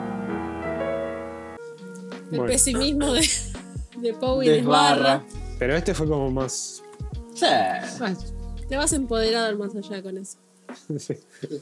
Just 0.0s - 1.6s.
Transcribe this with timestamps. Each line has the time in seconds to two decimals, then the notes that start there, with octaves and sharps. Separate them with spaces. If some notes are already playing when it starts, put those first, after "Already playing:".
Already playing: C2 A#2 F3 A#3 G5
0.27 E2 E3 G#3
0.62 E2 E3 A#3 E5
0.80 C#5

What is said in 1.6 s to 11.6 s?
El Bueno. pesimismo de, de Pau y Desbarra. Desbarra. Pero este fue como más. Sí. Te vas empoderado más allá con eso.